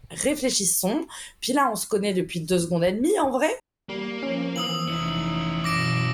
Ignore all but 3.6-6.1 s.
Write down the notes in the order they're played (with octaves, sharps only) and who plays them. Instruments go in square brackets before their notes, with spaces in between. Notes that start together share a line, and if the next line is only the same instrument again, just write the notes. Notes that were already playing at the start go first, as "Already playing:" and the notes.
[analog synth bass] G3 [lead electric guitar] A#3
[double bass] F3 [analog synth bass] C#4
[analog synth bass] E3 [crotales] D#6 E6 F#7
[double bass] F1 D#4 [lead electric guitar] C#4 E4
[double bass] F#2 B2 [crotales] D6 A#6 D7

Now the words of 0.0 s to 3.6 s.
réfléchissons. Puis là, on se connaît depuis deux secondes et demie, en vrai.